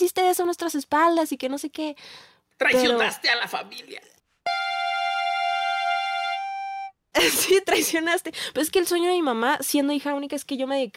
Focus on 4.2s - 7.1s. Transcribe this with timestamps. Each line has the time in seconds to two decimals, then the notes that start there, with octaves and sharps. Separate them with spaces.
4.46 F5 G5